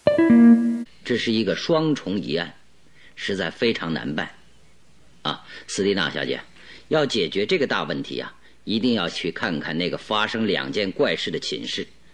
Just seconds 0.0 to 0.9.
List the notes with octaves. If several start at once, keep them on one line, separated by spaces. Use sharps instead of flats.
D5
E4
A#3